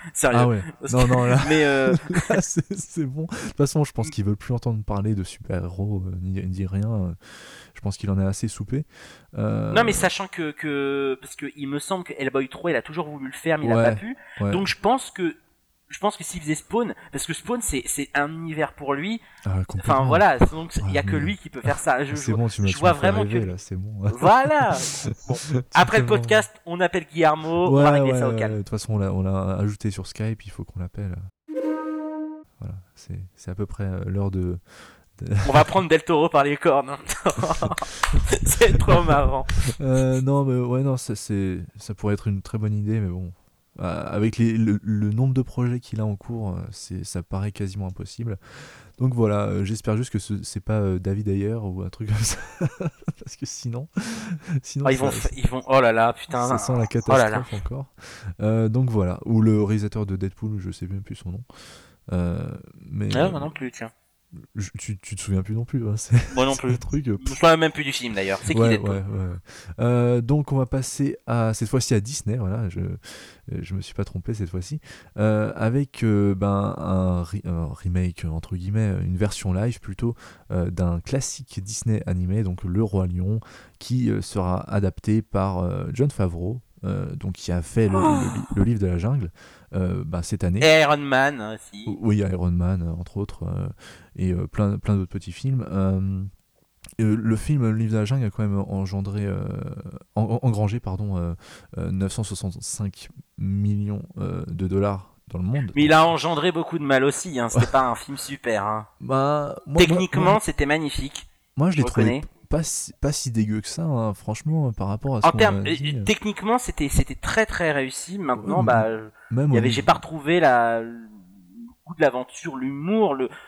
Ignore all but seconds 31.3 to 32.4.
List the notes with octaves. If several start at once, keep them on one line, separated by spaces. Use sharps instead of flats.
D#4
C5
D#4